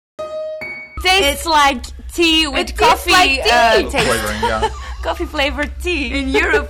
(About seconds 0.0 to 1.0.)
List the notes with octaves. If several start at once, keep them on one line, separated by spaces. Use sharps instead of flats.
D#5
C#7